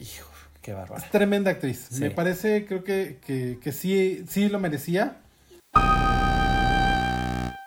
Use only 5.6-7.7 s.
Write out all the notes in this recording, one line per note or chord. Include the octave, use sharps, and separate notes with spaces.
D#1 B1 G5 D#6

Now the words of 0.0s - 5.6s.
Hijo, qué bárbaro. Es tremenda actriz. Me parece, creo que, que, que sí, sí lo merecía.